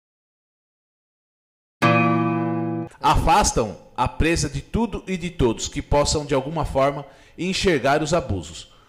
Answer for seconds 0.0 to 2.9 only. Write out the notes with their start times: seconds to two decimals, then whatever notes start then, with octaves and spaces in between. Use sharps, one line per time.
1.82 A#2 E3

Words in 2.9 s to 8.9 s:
Afastam a presa de tudo e de todos que possam de alguma forma enxergar os abusos.